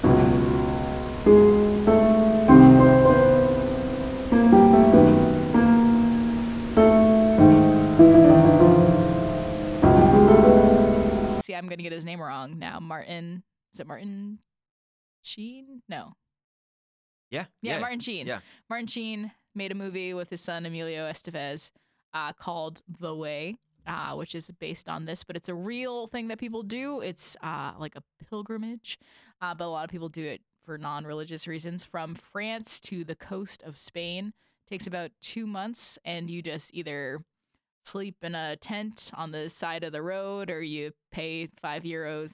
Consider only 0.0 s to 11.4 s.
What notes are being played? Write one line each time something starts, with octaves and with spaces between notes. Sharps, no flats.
C#2 B2 F#3 F#4
G#3 G#4
A3 A4
C2 C3 D#3 C4 C5
C4 C5
C5
B3 B4
A#3 A#4
G3 G4
A3 A4
F#2 D#3 B3 B4
A#3 A#4
A3 A4
G#2 D#3
E3 E4
E3 E4
D4
D#3 D#4
E3 E4
F3 F4
C#2 B2 F#3 F#4
G3 G4
G#3 G#4
A3 A4
B3 B4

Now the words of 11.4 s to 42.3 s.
See, I'm going to get his name wrong now. Martin, is it Martin Sheen? No, Yeah. yeah, Martin Sheen. yeah. Martin Sheen made a movie with his son Emilio Estevez uh, called The Way, uh, which is based on this, but it's a real thing that people do. It's uh, like a pilgrimage, uh, but a lot of people do it for non-religious reasons. From France to the coast of Spain takes about two months, and you just either sleep in a tent on the side of the road or you pay five euros